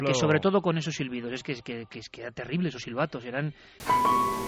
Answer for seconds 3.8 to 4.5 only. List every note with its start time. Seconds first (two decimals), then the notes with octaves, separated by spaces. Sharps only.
3.89 B5
4.05 C#6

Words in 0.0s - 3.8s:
A que sobre todo con esos silbidos, es que, que, que, que era terrible esos silbatos, eran